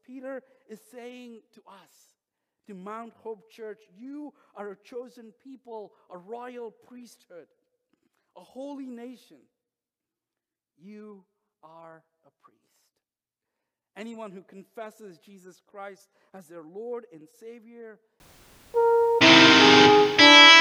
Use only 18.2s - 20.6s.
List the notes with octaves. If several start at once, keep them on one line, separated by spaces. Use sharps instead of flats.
A#4
C3 D#3 E4
G#4
D4 E4